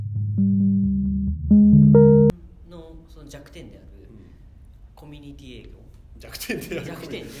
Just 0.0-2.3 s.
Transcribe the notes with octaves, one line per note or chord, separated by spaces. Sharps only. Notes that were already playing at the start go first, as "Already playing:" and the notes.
Already playing: G#2
G#2
G3
G3
D2
D2
D#2
G#3
D3
A#4